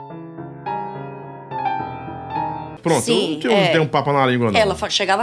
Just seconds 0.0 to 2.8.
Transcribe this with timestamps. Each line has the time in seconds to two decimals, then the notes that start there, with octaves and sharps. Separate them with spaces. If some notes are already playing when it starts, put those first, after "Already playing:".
Already playing: C#3 A5
0.10 E3
0.38 C#2
0.66 G3 G#5 A#5
0.95 C#3
1.23 C#3
1.51 C3 A5
1.58 G#5
1.65 G5 A5
1.79 E1
2.07 E1
2.30 A5
2.35 D#3 G#5 A#5